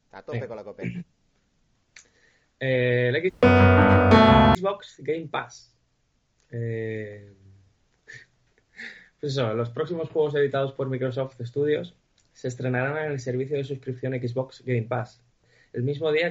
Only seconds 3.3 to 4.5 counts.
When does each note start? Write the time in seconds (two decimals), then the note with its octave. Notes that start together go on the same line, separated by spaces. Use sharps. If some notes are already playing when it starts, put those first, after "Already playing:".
3.43 F#2 B3
3.60 F#2
3.77 G2
3.94 G2
4.11 B2 A3
4.28 C#2